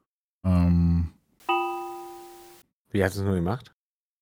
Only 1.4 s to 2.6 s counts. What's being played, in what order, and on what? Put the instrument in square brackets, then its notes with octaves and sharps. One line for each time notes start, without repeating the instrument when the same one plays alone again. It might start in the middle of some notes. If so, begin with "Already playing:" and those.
[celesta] F4 G5 B5 D#6 E7 F#7